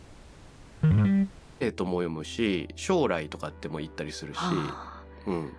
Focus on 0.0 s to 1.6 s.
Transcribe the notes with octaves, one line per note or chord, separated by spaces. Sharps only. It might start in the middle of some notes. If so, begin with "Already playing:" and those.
D#3
F#2
G#2
G3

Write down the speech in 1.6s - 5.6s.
生とも読むし、将来とかっても言ったりするし、はあうん。